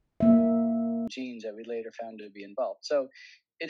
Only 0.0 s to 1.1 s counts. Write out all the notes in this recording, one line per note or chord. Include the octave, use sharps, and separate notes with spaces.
A#3 E5